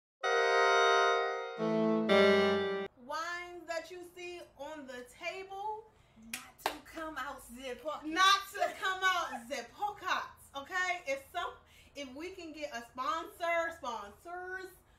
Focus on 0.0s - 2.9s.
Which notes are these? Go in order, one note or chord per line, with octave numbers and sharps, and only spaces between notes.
G4 A#4 C5 D#5 F5 F#5
E3 A3
F#2 G3 G#3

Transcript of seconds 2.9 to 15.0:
wines that you see on the table Not to come out zip not to come out zip okay? If some, if we can get a sponsor, sponsors,